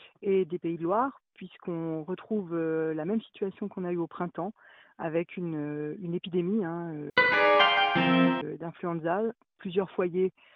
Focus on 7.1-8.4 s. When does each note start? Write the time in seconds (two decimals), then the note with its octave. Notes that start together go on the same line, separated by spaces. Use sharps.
7.18 B4
7.32 D#4 G#4 D5
7.60 F5 G5 C6
7.77 G5
7.95 F3 C4 A#4 E5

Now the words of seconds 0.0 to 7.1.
et des Pays de Loire, puisqu'on retrouve la même situation qu'on a eu au printemps, avec une, une épidémie hein,